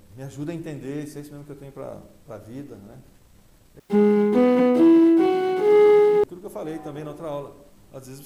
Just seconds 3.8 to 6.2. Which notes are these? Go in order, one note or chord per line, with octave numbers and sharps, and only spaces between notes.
G#3
B3
E4
F#4
G#4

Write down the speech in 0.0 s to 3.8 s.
me ajuda a entender se é isso mesmo que eu tenho para a vida. Né? É